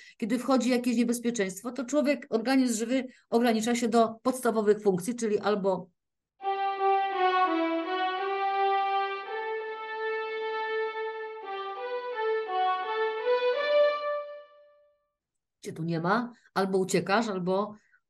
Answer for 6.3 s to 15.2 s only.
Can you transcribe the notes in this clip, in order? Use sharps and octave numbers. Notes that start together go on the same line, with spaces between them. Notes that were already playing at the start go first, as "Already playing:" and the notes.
G4
G4
F#4
E4
F#4
G4
A4
A4
G4
B4
A4
F#4
A4
B4
D5